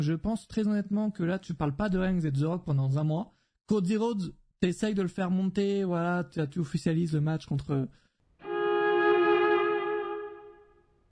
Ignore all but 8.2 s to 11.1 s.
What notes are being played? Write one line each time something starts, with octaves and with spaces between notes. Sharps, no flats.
F4 G#4